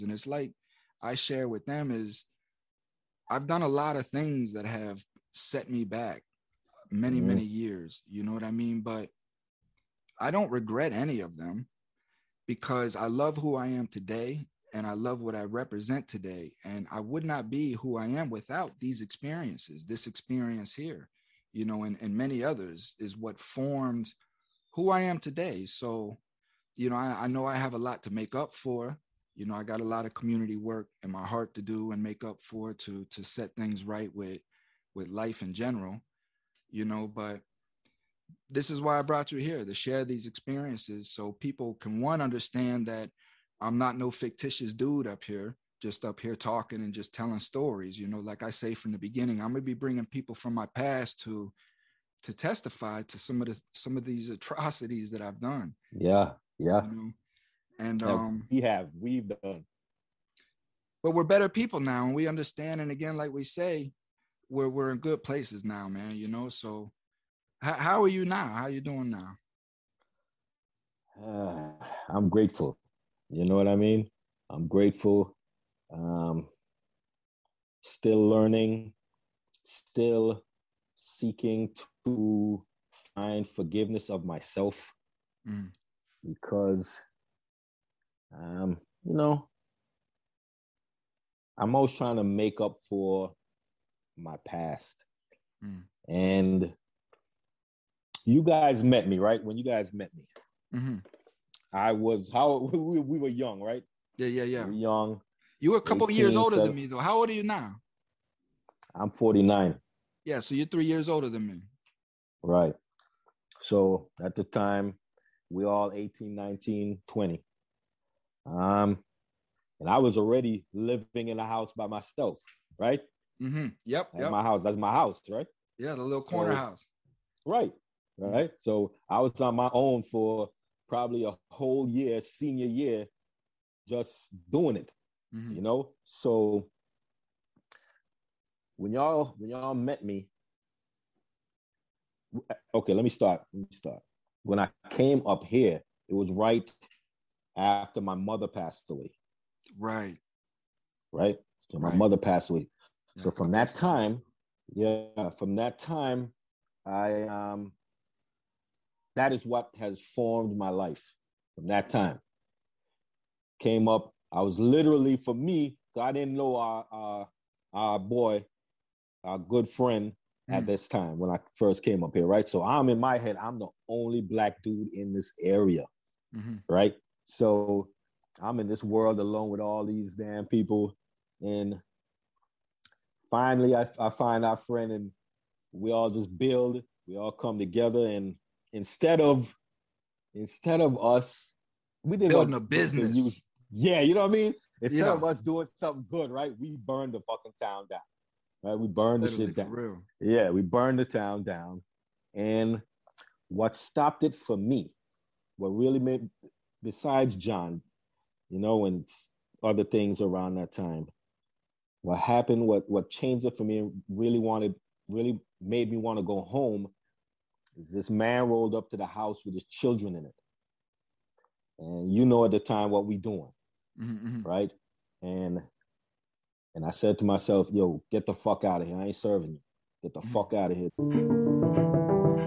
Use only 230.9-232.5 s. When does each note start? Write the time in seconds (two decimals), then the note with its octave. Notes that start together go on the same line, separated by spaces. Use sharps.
230.99 D3
231.14 A#3
231.30 A#3
231.46 D3
231.62 E3
231.77 E3
231.94 E3
232.09 G3
232.25 E3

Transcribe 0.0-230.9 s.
And it's like I share with them is I've done a lot of things that have set me back many, mm-hmm. many years. You know what I mean? But I don't regret any of them because I love who I am today and I love what I represent today. And I would not be who I am without these experiences. This experience here, you know, and, and many others is what formed who I am today. So, you know, I, I know I have a lot to make up for. You know, I got a lot of community work in my heart to do and make up for to to set things right with with life in general you know, but this is why I brought you here to share these experiences so people can one understand that I'm not no fictitious dude up here, just up here talking and just telling stories. You know, like I say from the beginning, I'm gonna be bringing people from my past to to testify to some of the some of these atrocities that I've done. Yeah, yeah. You know? And um, we have we've done, but we're better people now, and we understand. And again, like we say, we're we're in good places now, man. You know, so how, how are you now? How you doing now? Uh, I'm grateful. You know what I mean? I'm grateful. Um, still learning, still seeking to find forgiveness of myself mm. because, um, you know, I'm always trying to make up for my past. Mm. And you guys met me, right? When you guys met me, mm-hmm. I was how we, we, were young, right? Yeah, yeah, yeah. We young. You were a couple 18, years older 7. than me, though. How old are you now? I'm 49. Yeah, so you're three years older than me. Right. So at the time, we all 18, 19, 20. Um, and I was already living in a house by myself, right? Mm-hmm. Yep. Yep. my house. That's my house, right? Yeah, the little corner so, house. Right. Right. So I was on my own for probably a whole year, senior year, just doing it. Mm-hmm. You know? So when y'all when y'all met me, okay, let me start. Let me start. When I came up here, it was right after my mother passed away. Right. Right. So my right. mother passed away so from that time, yeah, from that time, I um that is what has formed my life from that time. Came up, I was literally for me, I didn't know our our, our boy, our good friend at mm. this time when I first came up here, right? So I'm in my head, I'm the only black dude in this area, mm-hmm. right? So I'm in this world alone with all these damn people, and finally I, I find our friend and we all just build we all come together and instead of instead of us we did building a business. yeah you know what i mean? Instead yeah. of us doing something good right we burned the fucking town down right? We burned Literally, the shit down. yeah we burned the town down. And what stopped it for me what really made besides john you know and other things around that time what happened, what what changed it for me, really wanted, really made me want to go home, is this man rolled up to the house with his children in it, and you know at the time what we doing, mm-hmm. mm-hmm. right? and and I said to myself, "Yo, get the fuck out of here! I ain't serving you. Get the mm-hmm. fuck out of here!